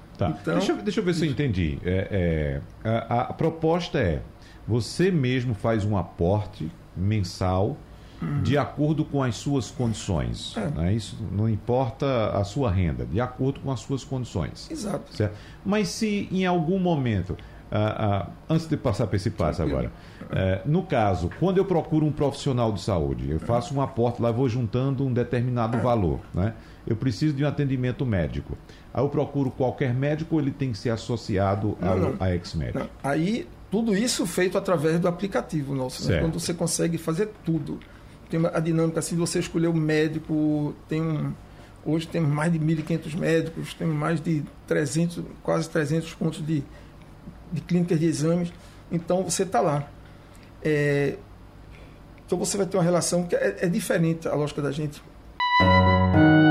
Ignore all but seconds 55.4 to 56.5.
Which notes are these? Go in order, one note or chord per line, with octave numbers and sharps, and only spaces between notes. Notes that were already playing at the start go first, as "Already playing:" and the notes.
Already playing: B5
F#2
F#3
D#3 F#5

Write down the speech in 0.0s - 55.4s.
Tá. Então, deixa, deixa eu ver se eu entendi. É, é, a, a, proposta é você mesmo faz um aporte mensal uhum. de acordo com as suas condições. É. Né? Isso não importa a sua renda, de acordo com as suas condições. Exato. Certo? Mas se em algum momento ah, ah, antes de passar para esse passo agora, é, no caso, quando eu procuro um profissional de saúde, eu faço um aporte lá, vou juntando um determinado valor, né? Eu preciso de um atendimento médico. Aí eu procuro qualquer médico ou ele tem que ser associado ao, não, a ex-médico? Aí, tudo isso feito através do aplicativo nosso, né? quando você consegue fazer tudo. Tem a dinâmica assim de você escolher o médico, tem um, hoje temos mais de 1.500 médicos, temos mais de 300, quase 300 pontos de de clínicas de exames. Então você está lá. É, então você vai ter uma relação que é, é, diferente a lógica da gente.